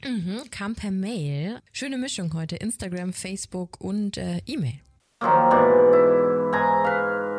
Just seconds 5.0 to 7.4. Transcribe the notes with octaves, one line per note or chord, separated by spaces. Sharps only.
D#3 F3 F#3 A#3
G#2 B2 E3 D5
E4
G#2 G#5 A#5
B4 F5